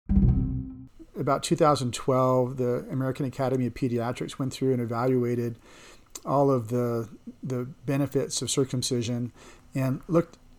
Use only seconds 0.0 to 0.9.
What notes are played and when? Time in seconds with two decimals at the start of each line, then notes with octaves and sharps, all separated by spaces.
0.09 G3
0.16 C4
0.22 B2
0.28 C4